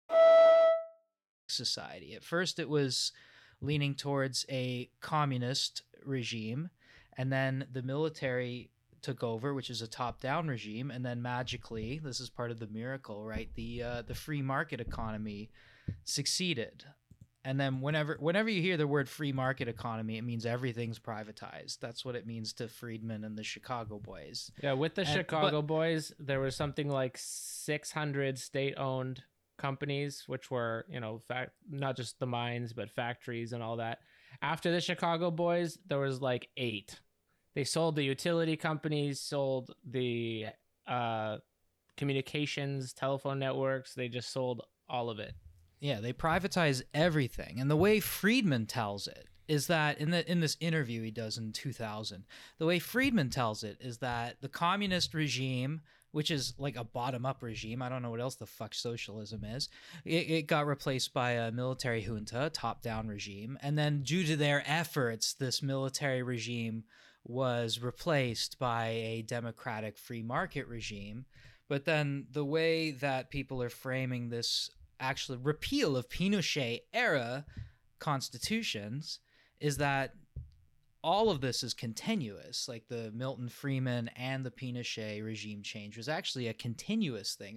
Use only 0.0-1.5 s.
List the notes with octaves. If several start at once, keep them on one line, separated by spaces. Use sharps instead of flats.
E5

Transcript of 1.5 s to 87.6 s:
society. At first, it was leaning towards a communist regime, and then the military took over, which is a top-down regime, and then magically, this is part of the miracle, right? The uh, the free market economy succeeded. And then whenever whenever you hear the word free market economy, it means everything's privatized. That's what it means to Friedman and the Chicago boys. Yeah, with the And- Chicago but- boys, there was something like 600 state-owned companies, which were, you know, fact not just the mines, but factories and all that. After the Chicago boys, there was like eight. They sold the utility companies, sold the uh, communications, telephone networks. They just sold all of it. Yeah, they privatize everything. And the way Friedman tells it is that in the in this interview he does in 2000, the way Friedman tells it is that the communist regime, which is like a bottom-up regime, I don't know what else the fuck socialism is, it, it got replaced by a military junta, top-down regime, and then due to their efforts, this military regime was replaced by a democratic free market regime. But then the way that people are framing this actual repeal of Pinochet era constitutions is that all of this is continuous. Like the Milton Friedman and the Pinochet regime change was actually a continuous thing.